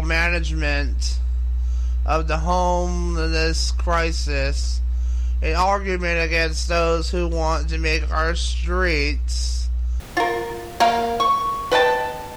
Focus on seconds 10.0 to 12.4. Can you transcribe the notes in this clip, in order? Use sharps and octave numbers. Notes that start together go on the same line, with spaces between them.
F4 A#4
A#3 A#4 F5
C#6
B4 D#5 G5 A5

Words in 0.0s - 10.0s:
management of the homeless crisis, an argument against those who want to make our streets